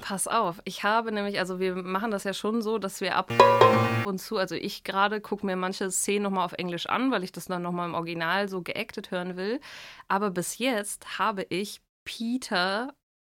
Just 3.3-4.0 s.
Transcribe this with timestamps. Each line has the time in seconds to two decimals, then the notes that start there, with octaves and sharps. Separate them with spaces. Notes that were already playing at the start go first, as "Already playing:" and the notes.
Already playing: A#2
3.40 B4 C#5
3.61 A2 A#4 C5
3.73 A#2
3.84 A#2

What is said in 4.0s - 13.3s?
und zu, also ich gerade gucke mir manche Szenen nochmal auf Englisch an, weil ich das dann nochmal im Original so geactet hören will. Aber bis jetzt habe ich Peter